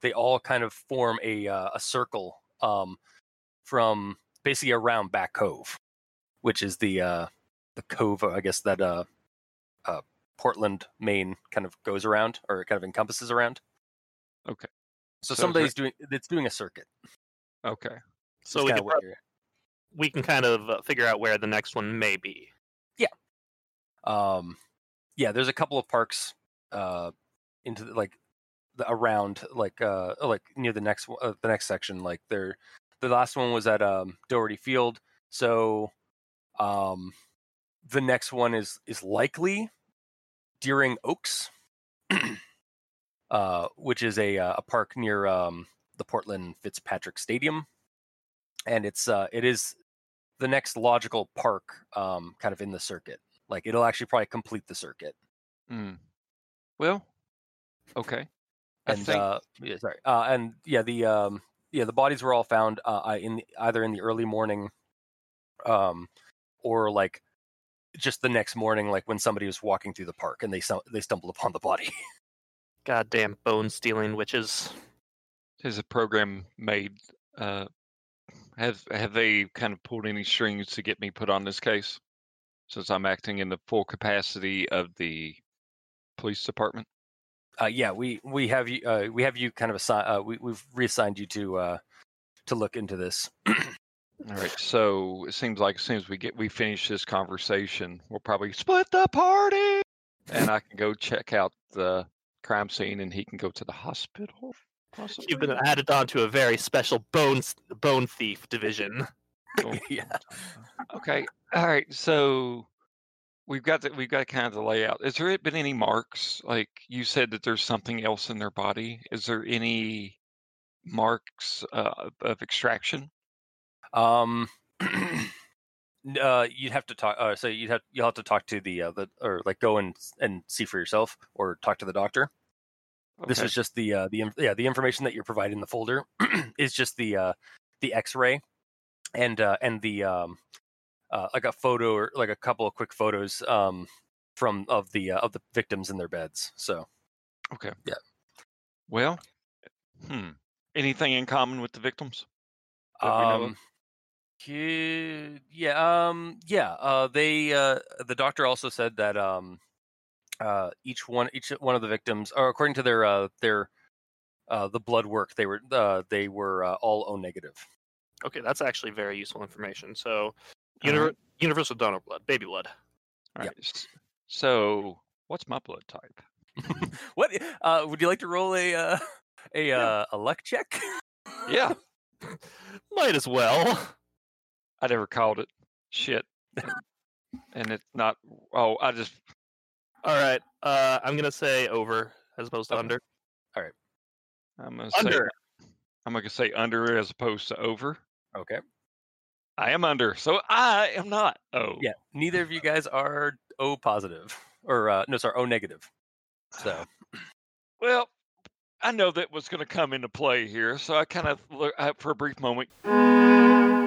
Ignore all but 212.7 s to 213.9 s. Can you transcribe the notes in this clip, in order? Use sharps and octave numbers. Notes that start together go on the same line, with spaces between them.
G#3 B3